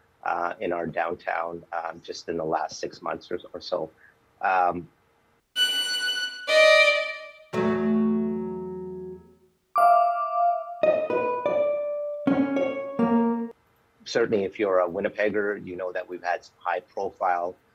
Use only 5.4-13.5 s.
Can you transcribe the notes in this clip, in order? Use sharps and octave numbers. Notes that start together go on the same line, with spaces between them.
F#6
D5 D#5
E2 F#3 A3
E5 F5 D6
D#5
B4
D5
C#4
C#5
A#3